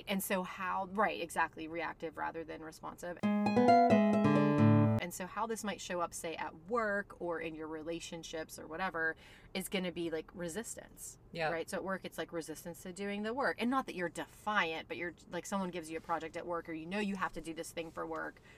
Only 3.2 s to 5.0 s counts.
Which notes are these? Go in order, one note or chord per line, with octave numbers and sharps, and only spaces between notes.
G#3
G#5
B3
F5
G#3 E5
E5
D3
D5
A2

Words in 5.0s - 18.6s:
And so how this might show up say at work or in your relationships or whatever is going to be like resistance. Yeah. Right? So at work it's like resistance to doing the work. And not that you're defiant, but you're like someone gives you a project at work or you know you have to do this thing for work